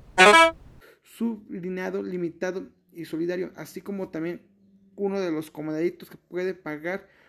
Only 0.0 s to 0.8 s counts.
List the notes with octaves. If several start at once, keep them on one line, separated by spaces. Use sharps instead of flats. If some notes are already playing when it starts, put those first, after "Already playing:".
F#3
G#3
E4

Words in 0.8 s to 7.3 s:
subordinado, limitado y solidario, así como también uno de los comandaditos que puede pagar